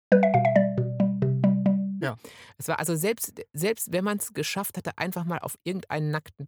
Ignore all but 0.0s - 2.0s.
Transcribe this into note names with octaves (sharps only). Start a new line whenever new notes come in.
G3 B4
E5
B2 F5
E5
G3 D5
B2
G3
C3
G3
G3